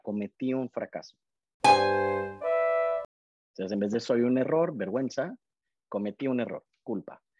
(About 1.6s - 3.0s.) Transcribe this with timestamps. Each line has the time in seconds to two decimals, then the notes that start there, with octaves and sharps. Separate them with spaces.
1.64 G2 C5 G#5
2.42 B4 D5 E5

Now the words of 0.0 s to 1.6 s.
cometí un fracaso.